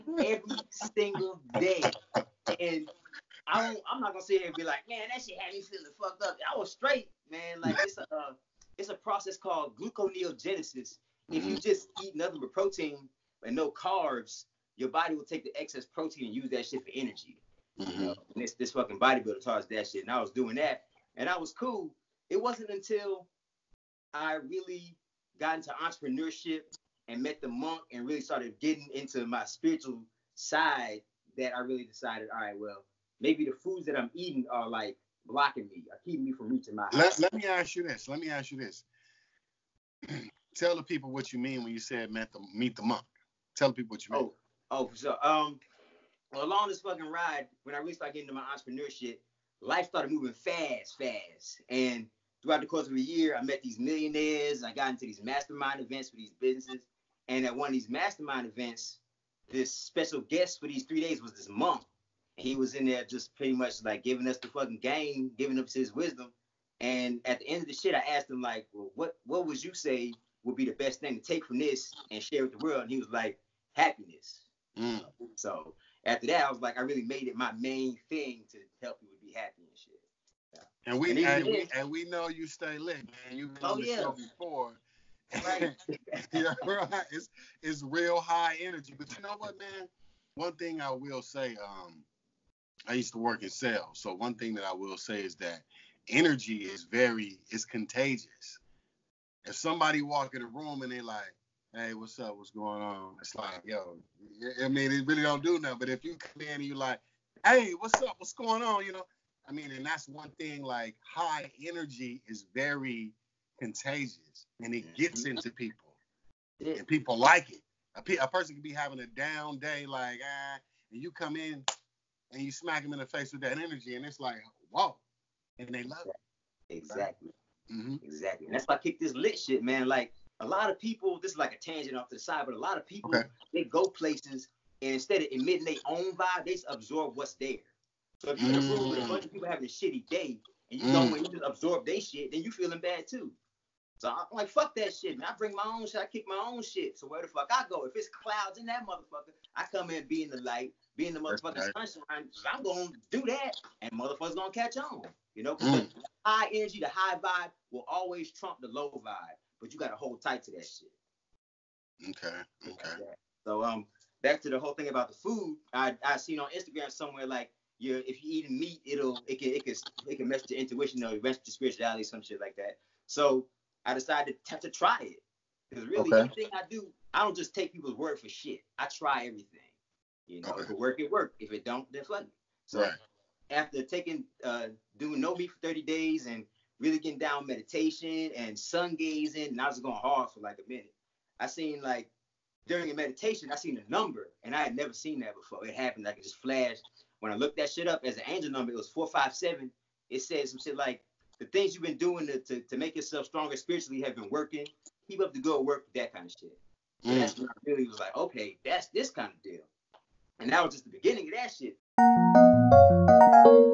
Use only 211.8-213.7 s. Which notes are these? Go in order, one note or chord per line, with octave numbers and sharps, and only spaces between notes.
A#3 F#5 A#5
F3
B3 D#5 F#5
A#2
F#2 C#5 F5
F3
A#3 D#5 F#5
F#5 A#5
A#3
F5 G#5
B3 A#4 C#5